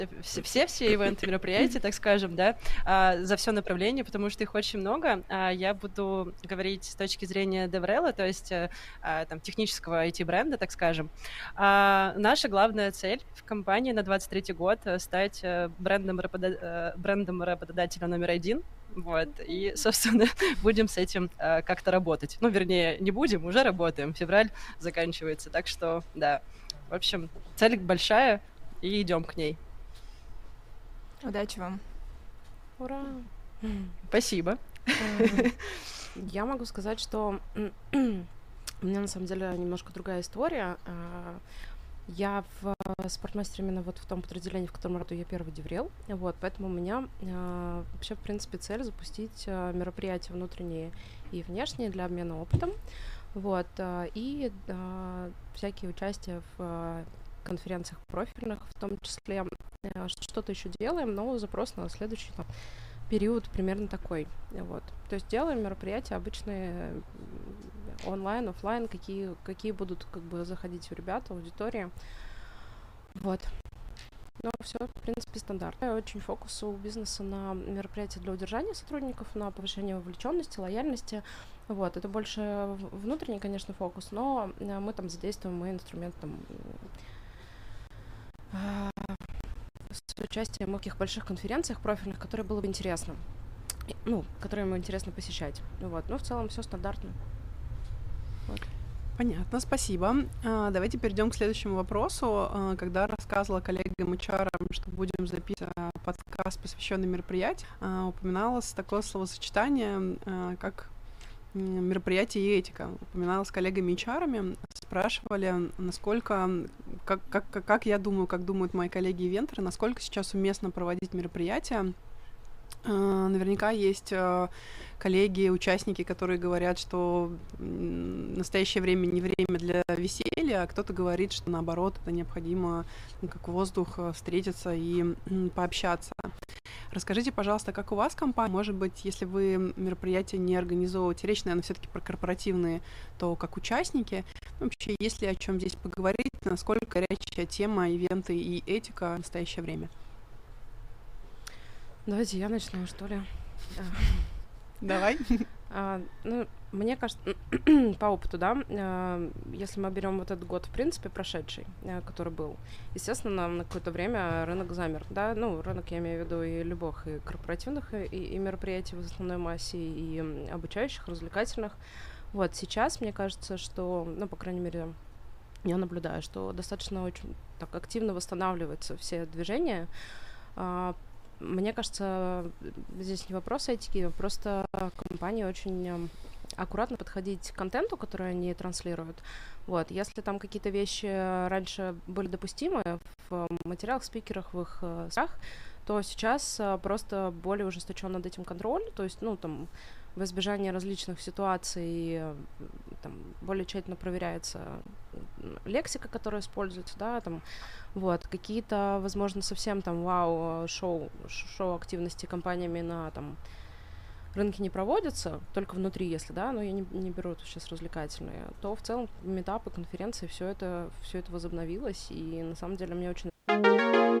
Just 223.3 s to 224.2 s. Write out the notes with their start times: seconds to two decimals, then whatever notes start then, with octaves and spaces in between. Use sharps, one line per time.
223.49 G#3 F4 G#4
223.64 G4 A#4
223.78 A#3 A#4 C#5
223.93 F4 G#4